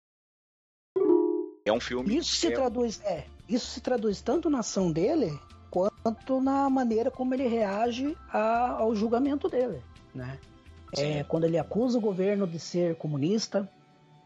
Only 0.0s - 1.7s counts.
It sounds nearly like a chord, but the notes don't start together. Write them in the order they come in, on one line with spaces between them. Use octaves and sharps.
F#4 G#4 D#4 F4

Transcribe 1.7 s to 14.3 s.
É um filme. Isso se é- traduz, é, isso se traduz tanto na ação dele quanto na maneira como ele reage a- ao julgamento dele, né? É, quando ele acusa o governo de ser comunista,